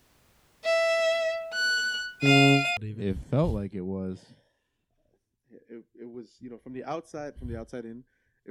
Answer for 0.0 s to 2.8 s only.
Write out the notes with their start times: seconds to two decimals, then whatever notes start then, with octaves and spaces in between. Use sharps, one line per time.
0.65 E5
1.54 F#6
2.23 C#3 F5 D#7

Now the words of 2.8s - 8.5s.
David? It felt like it was. It, it was, you know, from the outside, from the outside in, it